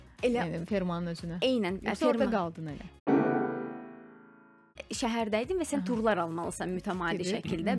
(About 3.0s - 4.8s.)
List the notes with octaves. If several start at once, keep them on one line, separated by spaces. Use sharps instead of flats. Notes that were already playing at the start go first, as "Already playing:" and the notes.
A1 C#3 A3 B3 G4 F#5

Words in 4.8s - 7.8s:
şəhərdə idin və sən turlar almalısan mütəmadi Gedir. şəkildə.